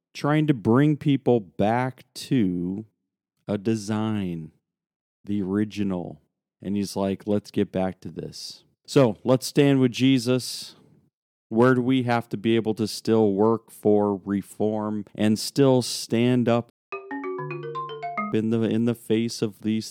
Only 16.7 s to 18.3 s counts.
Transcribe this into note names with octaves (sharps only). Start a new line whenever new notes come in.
G4
C#4
F#4
D3
F4
A#4
C6
A4
F5
G#3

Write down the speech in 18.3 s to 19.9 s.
in the in the face of these